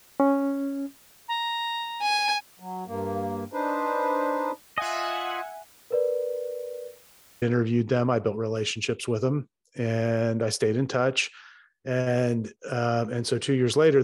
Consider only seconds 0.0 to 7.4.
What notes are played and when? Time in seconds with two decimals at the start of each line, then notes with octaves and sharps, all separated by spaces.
0.20 C#4
1.28 A#5
2.02 G#5
2.60 F#3
2.87 G2 A#3
3.53 D4 D#4 B4 C5
4.78 F4 D#5 E5 F#5 G#5
5.91 A#4 B4 D5